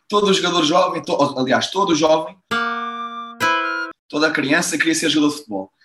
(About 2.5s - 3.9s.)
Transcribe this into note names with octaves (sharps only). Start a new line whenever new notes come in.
A#3 F5 F#5 D6
E4 B4 C5 B5
F6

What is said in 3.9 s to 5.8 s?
toda criança queria ser jogador de futebol.